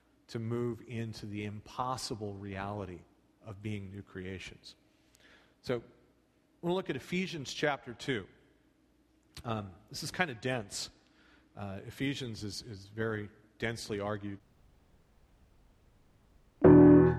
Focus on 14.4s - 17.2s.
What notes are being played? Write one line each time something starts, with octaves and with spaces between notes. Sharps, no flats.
E2 B2 D4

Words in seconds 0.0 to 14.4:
to move into the impossible reality of being new creations. So, we'll look at Ephesians chapter 2. Um, this is kind of dense. Uh, Ephesians is, is very densely argued.